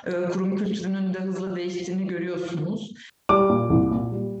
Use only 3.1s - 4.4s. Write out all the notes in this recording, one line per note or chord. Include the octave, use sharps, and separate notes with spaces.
G3 D6
A#2
C2
A#2
G3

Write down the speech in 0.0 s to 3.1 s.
kurum kültürünün de hızlı değiştiğini görüyorsunuz.